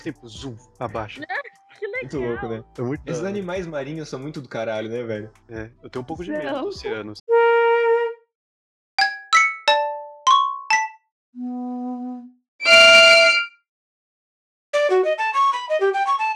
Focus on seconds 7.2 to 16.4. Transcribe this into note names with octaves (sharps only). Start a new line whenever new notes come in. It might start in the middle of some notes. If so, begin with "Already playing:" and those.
A#4
G5 G#6
E6 B6 C#7
D5 A5
C6 C#6
A5 B6
B3
E5 F6 C7 D7
D5
F#4
D#5
A5
C#6
B5
D#5
G4
G5
C#6
A5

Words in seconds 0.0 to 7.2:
tempo, zoom, abaixo. Legal. Muito louco, né? É muito Esses animais marinhos são muito do caralho, né, velho? É, eu tenho um pouco de medo Não. dos oceanos.